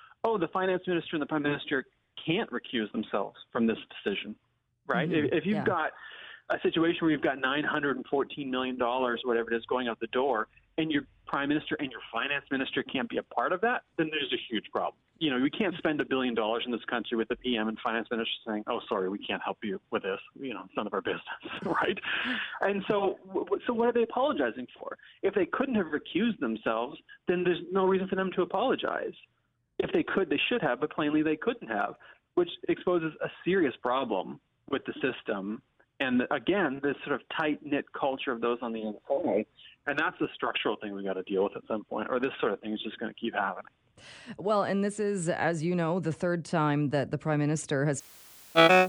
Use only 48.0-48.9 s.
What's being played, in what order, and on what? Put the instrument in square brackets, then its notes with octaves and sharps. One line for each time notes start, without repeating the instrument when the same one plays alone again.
[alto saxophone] E3
F#3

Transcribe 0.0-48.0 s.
oh the finance minister and the prime minister can't recuse themselves from this decision right mm-hmm. if, if you've yeah. got a situation where you've got nine hundred and fourteen million dollars whatever it is going out the door and your prime minister and your finance minister can't be a part of that, then there's a huge problem. You know, we can't spend a billion dollars in this country with the PM and finance minister saying, "Oh, sorry, we can't help you with this." You know, it's none of our business, right? And so, so what are they apologizing for? If they couldn't have recused themselves, then there's no reason for them to apologize. If they could, they should have, but plainly they couldn't have, which exposes a serious problem with the system and again, this sort of tight knit culture of those on the inside. And that's the structural thing we got to deal with at some point, or this sort of thing is just going to keep happening. Well, and this is, as you know, the third time that the prime minister has